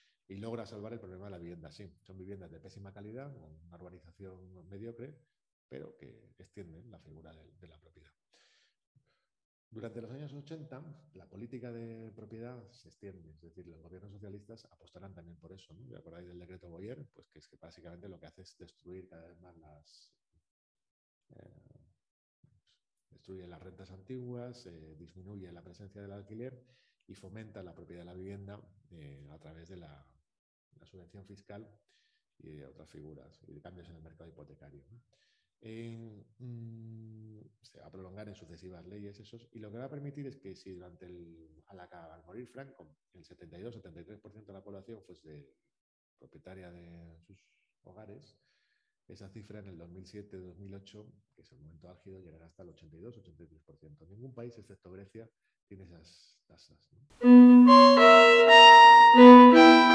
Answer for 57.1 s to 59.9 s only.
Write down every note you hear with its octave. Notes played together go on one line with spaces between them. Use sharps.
B3
C#5 C6
A#4 E5
A#5
B3 B4
E4 G5